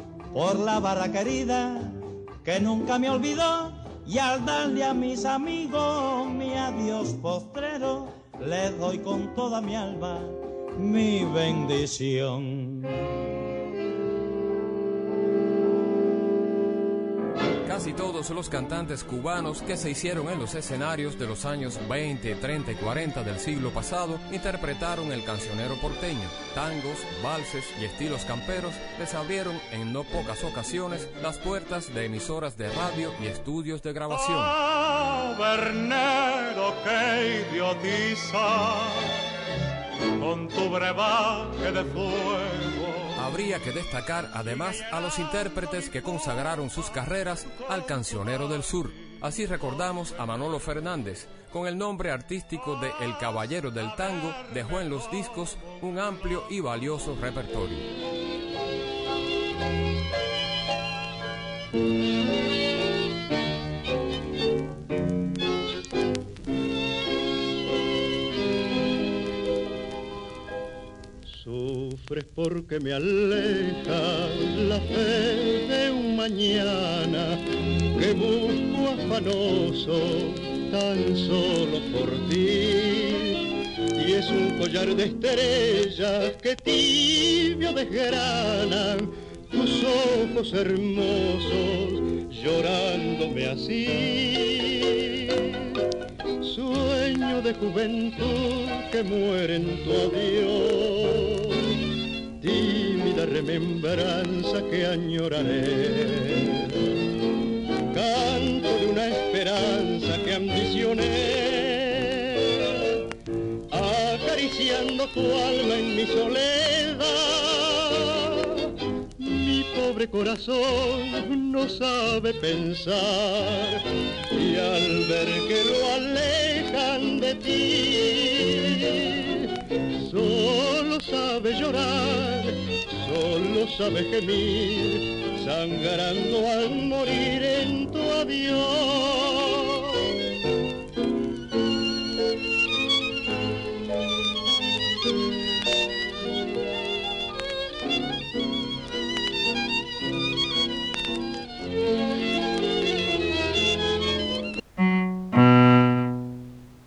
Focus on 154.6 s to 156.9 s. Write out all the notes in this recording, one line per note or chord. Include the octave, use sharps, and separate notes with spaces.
F#3
B2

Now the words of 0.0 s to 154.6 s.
por la barra querida que nunca me olvidó y al darle a mis amigos mi adiós postrero les doy con toda mi alma mi bendición. Casi todos los cantantes cubanos que se hicieron en los escenarios de los años 20, 30 y 40 del siglo pasado interpretaron el cancionero porteño. Tangos, valses y estilos camperos les abrieron en no pocas ocasiones las puertas de emisoras de radio y estudios de grabación. Tabernero que idiotiza con tu brebaje de fuego. Habría que destacar además a los intérpretes que consagraron sus carreras al cancionero del sur. Así recordamos a Manolo Fernández, con el nombre artístico de El Caballero del Tango, dejó en los discos un amplio y valioso repertorio. Sufres porque me aleja la fe de un mañana que busco afanoso tan solo por ti. Y es un collar de estrellas que tibio desgranan tus ojos hermosos llorándome así. Sueño de juventud que muere en tu adiós, tímida remembranza que añoraré. Canto de una esperanza que ambicioné, acariciando tu alma en mi soledad pobre corazón no sabe pensar y al ver que lo alejan de ti, solo sabe llorar, solo sabe gemir, sangrando al morir en tu adiós.